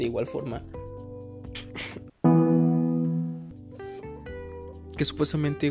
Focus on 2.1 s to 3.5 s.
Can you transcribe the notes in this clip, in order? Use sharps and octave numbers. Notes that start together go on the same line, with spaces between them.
E3 B3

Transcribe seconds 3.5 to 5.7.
que supuestamente